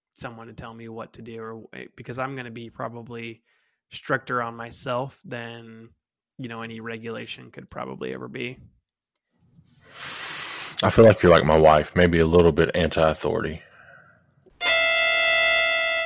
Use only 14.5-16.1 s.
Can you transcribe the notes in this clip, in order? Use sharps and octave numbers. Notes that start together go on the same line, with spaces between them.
E5 F5